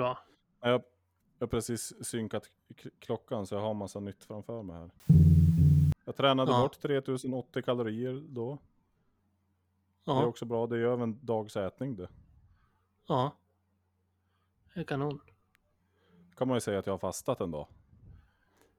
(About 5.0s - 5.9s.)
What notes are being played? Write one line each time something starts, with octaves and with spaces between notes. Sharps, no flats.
F2 D3 E3
F2 D3